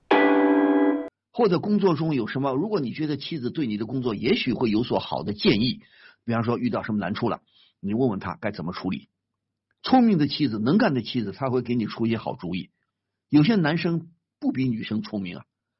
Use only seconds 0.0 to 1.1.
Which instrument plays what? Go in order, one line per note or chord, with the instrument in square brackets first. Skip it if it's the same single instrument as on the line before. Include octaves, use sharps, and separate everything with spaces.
[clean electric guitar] C#4 D4 E4 G4 B4 G#5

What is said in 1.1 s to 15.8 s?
或者工作中有什么，如果你觉得妻子对你的工作也许会有所好的建议，比方说遇到什么难处了，你问问他该怎么处理。聪明的妻子，能干的妻子，他会给你出一些好主意。有些男生不比女生聪明啊，